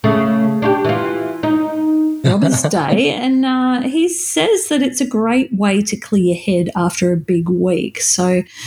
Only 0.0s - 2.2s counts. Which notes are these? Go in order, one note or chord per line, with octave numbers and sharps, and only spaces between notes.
C#3 A3
D4 F4 G4
E3 F4
D#4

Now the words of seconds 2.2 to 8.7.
Robbers Day, and uh, he says that it's a great way to clear your head after a big week. So,